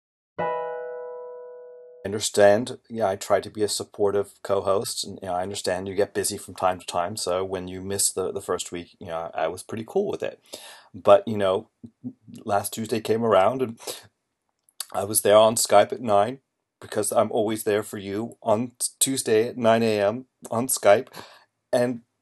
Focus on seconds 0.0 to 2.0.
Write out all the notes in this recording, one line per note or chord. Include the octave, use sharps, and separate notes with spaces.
B4 D#5 E5 G#5